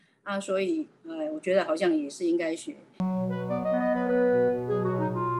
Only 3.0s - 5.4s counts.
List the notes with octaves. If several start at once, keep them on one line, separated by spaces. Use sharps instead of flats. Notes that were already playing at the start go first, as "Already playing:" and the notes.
Already playing: F#3
B2
F#3 B4
B3 D5
D#5
B3
D#5
F#3 B4
B3 B4
B2
B2
F#3 G#4
B2 F#4
D#4
B2
F4